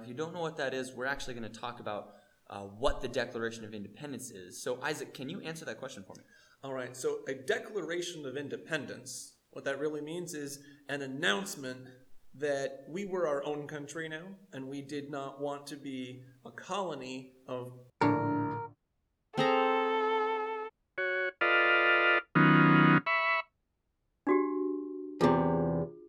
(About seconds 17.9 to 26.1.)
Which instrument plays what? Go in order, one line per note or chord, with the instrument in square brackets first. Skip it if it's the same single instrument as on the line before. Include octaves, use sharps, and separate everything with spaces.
[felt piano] A#1 A2 D3 [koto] D4 C#5 [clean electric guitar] A#4
[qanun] C4 G#4 A#5 [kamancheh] A4
[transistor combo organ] F#4 C#5
F4 A4 B4 D5 D#5 F5
D#3 F#3 B3 C#4 D#4 F4
E5 B5 C#6
[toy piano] D4 F#4 G4
[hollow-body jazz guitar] E2 C3 [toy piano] F4 G#4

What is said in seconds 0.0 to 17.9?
if you don't know what that is, we're actually going to talk about uh, what the Declaration of Independence is. So, Isaac, can you answer that question for me? All right. So, a Declaration of Independence, what that really means is an announcement that we were our own country now and we did not want to be a colony of